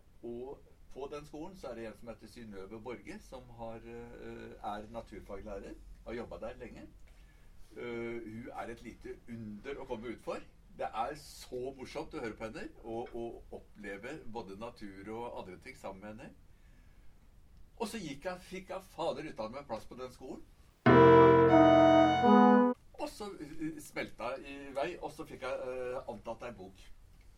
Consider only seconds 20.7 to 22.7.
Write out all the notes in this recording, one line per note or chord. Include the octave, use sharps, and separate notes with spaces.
F1 E4 G4 A#4
D#4 E5 F#5
G#3 B3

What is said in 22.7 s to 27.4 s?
Og så uh, smelta i vei, og så fikk jeg uh, antatt ei bok.